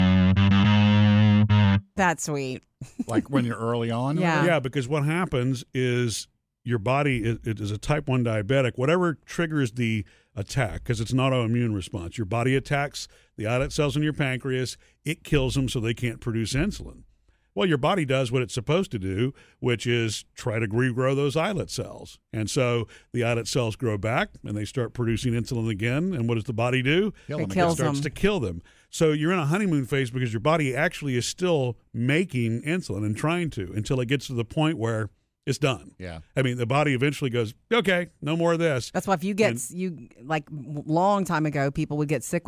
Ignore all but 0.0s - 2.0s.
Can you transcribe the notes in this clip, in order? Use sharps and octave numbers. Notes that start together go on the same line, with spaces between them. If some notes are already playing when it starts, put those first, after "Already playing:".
Already playing: F#2
G2
G2
G#2
G#2
G2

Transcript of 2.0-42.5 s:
that sweet? like when you're early on. Yeah. Yeah, because what happens is your body it, it is a type 1 diabetic. Whatever triggers the attack, because it's an autoimmune response, your body attacks the islet cells in your pancreas, it kills them so they can't produce insulin. Well, your body does what it's supposed to do, which is try to regrow those islet cells. And so the islet cells grow back and they start producing insulin again. And what does the body do? Kill It kills it starts them. to kill them. So you're in a honeymoon phase because your body actually is still making insulin and trying to until it gets to the point where it's done. Yeah. I mean, the body eventually goes, okay, no more of this. That's why if you get And- you like long time ago, people would get sick